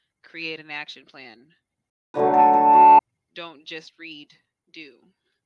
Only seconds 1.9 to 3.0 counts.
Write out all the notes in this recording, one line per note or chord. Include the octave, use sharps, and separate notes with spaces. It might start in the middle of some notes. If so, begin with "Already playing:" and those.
D3 F#3 A3 B4
A4
A4
F#4